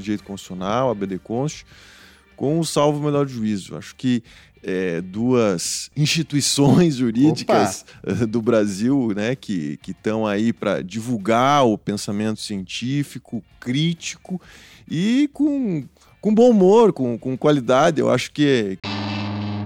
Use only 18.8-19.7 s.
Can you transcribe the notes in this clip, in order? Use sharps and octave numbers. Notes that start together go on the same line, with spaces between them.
G#2 D4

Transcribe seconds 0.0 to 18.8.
Direito Constitucional, a BD Const, com o Salvo Melhor Juízo. Acho que é, duas instituições jurídicas Opa. do Brasil né, que estão aí para divulgar o pensamento científico, crítico e com, com bom humor, com, com qualidade. Eu acho que,